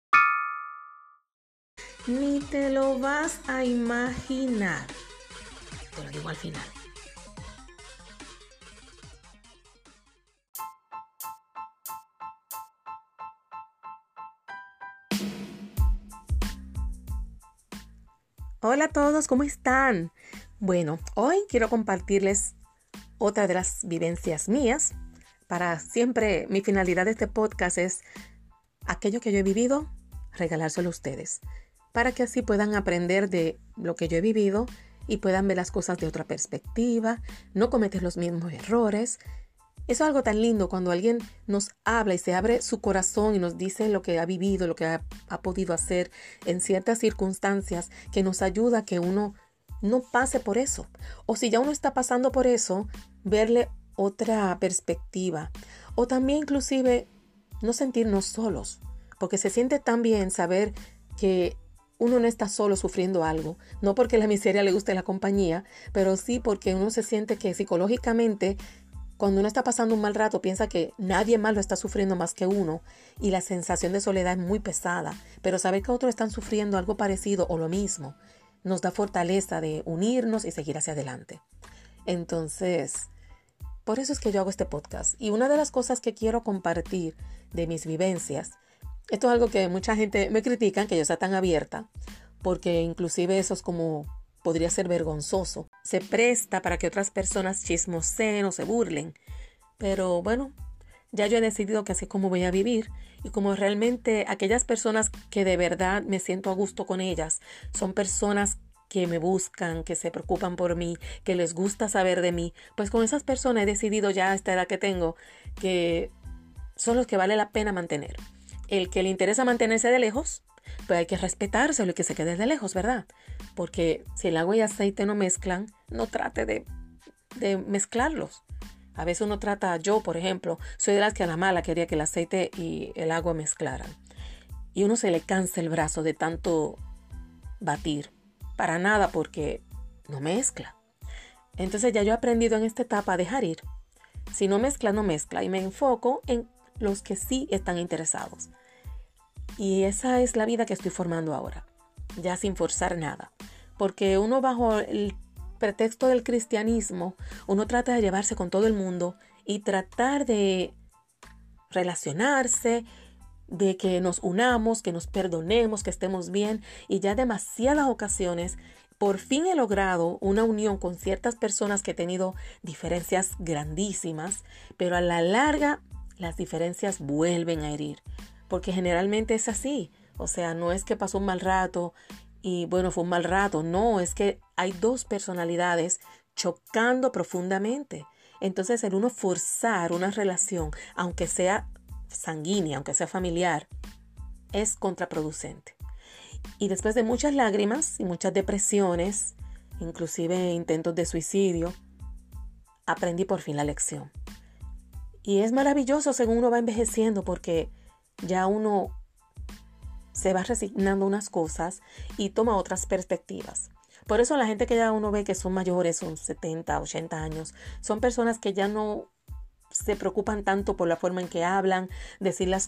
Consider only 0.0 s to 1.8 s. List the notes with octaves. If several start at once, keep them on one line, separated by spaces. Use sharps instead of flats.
D6 D#6 F6 A6 C#7 D#7